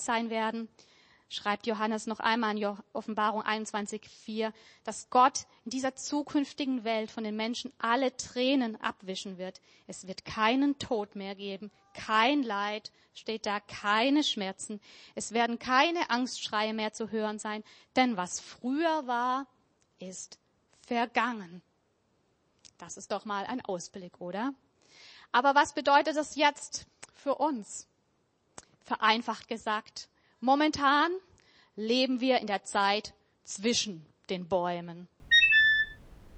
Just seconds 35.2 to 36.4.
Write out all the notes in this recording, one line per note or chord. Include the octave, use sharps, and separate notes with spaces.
A#6
E7
A6